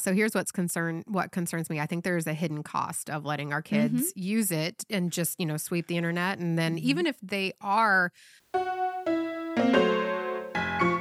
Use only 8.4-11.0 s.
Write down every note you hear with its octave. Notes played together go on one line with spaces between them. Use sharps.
F#4
E4
A#3 C4
F#3 A3 C5 C#5 G6 F7
F1 G#5 B6
F3 C#6 C#7